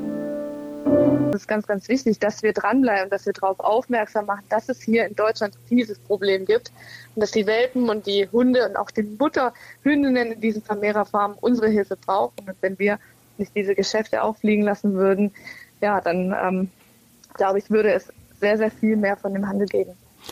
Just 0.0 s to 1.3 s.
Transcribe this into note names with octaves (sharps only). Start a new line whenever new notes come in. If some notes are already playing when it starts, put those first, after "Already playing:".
Already playing: E3 A3 C4 D4 D5
C3 F3 B3 D4 D5
D4 D5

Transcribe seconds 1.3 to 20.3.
Es ist ganz, ganz wichtig, dass wir dranbleiben, dass wir darauf aufmerksam machen, dass es hier in Deutschland dieses Problem gibt und dass die Welpen und die Hunde und auch die Mutterhündinnen in diesen Vermehrerfarmen unsere Hilfe brauchen. Und wenn wir nicht diese Geschäfte auffliegen lassen würden, ja, dann ähm, glaube ich, würde es sehr, sehr viel mehr von dem Handel geben.